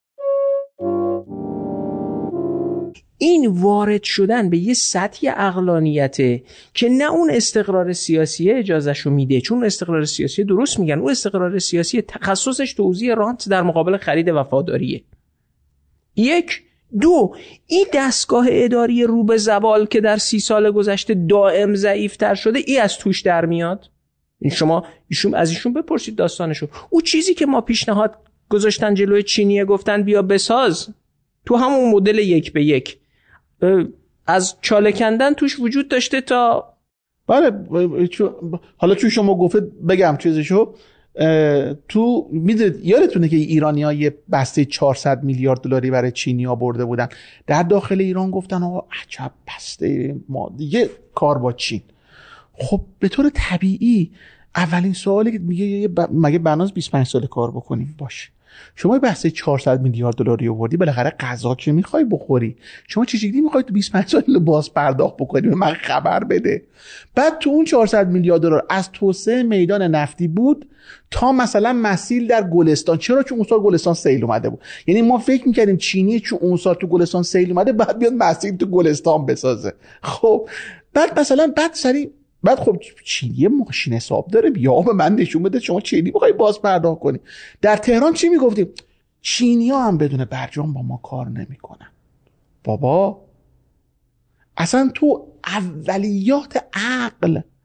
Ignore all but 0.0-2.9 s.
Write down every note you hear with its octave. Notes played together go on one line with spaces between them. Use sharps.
C#5
G2 F4 C#5
E2 A2 D#3 G3 A#3 D4
G2 C#3 E4 F4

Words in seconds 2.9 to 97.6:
این وارد شدن به یه سطحی اقلانیته که نه اون استقرار سیاسی اجازهشو میده چون استقرار سیاسی درست میگن. اون استقرار سیاسی تخصصش توزیع رانت در مقابل خرید وفاداریه. یک دو این دستگاه اداری رو به زوال که در سی سال گذشته دائم ضعیفتر شده ای از توش در میاد؟ این شما ایشون از ایشون بپرسید داستانشو. او چیزی که ما پیشنهاد گذاشتن جلوی چینیه گفتن بیا بساز. تو همون مدل یک به یک. از چاله کندن توش وجود داشته تا بله حالا چون شما گفته بگم چیزشو. تو می‌دونید یادتونه که ایرانی ها یه بسته 400 میلیارد دلاری برای چینی ها برده بودن. در داخل ایران گفتن آقا عجب بسته ما. دیگه کار با چین. خب به طور طبیعی اولین سوالی که میگه مگه بناز 25 سال کار بکنیم؟ باشه. شما بحث 400 میلیارد دلاری آوردی بالاخره غذا که می‌خوای بخوری؟ شما چه شکلی می‌خوای تو 25 سال باز پرداخت بکنی؟ به من خبر بده. بعد تو اون 400 میلیارد دلار از توسعه میدان نفتی بود تا مثلا مسیل در گلستان. چرا؟ چون اون سال گلستان سیل اومده بود. یعنی ما فکر می‌کردیم چینی چون اون سال تو گلستان سیل اومده بعد بیاد مسیل تو گلستان بسازه. خب بعد مثلا بعد سری بعد خب چینی ماشین حساب داره بیا به من نشون بده شما چینی می‌خوای باز پرداخت کنی. در تهران چی می‌گفتیم؟ چینی ها هم بدون برجام با ما کار نمی‌کنن. بابا اصلا تو اولیات عقل